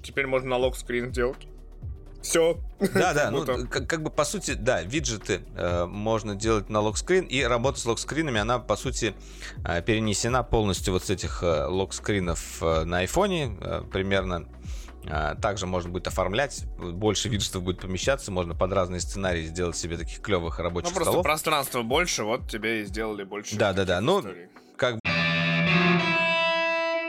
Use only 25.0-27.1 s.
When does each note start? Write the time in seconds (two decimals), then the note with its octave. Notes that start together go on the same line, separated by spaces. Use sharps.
25.05 E2 D5
25.67 F3 F#3
25.99 E4